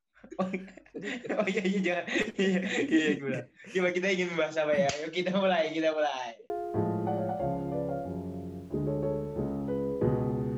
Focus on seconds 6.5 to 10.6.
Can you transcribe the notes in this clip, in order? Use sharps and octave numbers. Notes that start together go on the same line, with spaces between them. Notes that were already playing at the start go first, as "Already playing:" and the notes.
Already playing: F4 G#4
A2 F3 G#3
D5 F#5
C#5 F5
D5 F#5
C#2 C#3 F3 C#5 F5
B4 D5
C#5 F5
F#2 C#3 F3
D2 D3 G#3
A4 C#5
A4 C#5
C#2 C#3 G#3
G#4 B4
C#2 B2 G#3